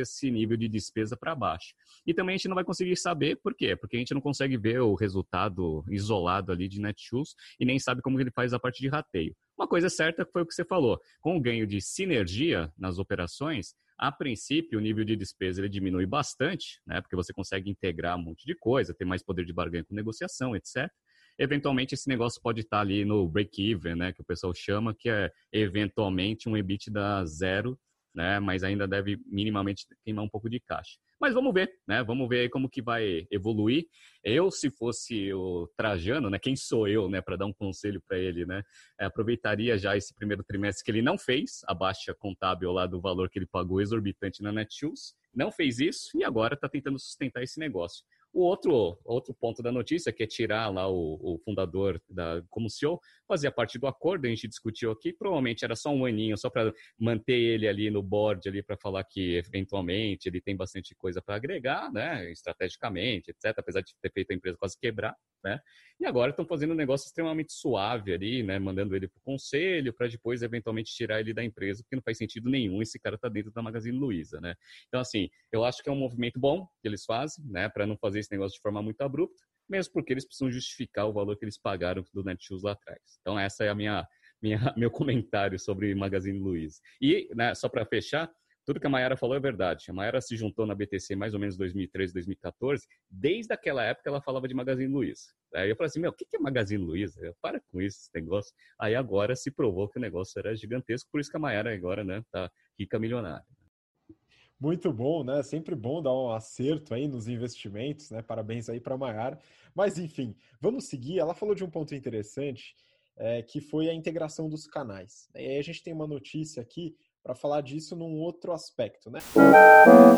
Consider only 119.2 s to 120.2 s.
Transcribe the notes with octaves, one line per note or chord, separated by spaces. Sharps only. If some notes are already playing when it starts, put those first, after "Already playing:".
C#2 A2 D3 G3 C#4
A4 D#5 G5
C#3 E3 F#3 A#3 B3